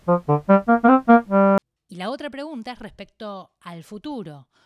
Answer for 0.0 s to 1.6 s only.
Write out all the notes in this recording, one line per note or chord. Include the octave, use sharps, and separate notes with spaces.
F3
D3
G3
A#3
A#3
C4
A#3
G3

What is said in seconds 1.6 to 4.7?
Y la otra pregunta es respecto al futuro.